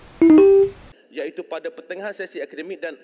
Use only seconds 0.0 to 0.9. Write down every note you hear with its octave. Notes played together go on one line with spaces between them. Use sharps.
E4
D#4
G4